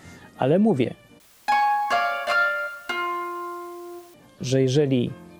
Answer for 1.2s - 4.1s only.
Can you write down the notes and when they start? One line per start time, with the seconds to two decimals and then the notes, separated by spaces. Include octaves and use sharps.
1.48 G#5 C#6
1.90 C#5 D5 F5
2.27 D5 F5 D6 F6
2.89 F4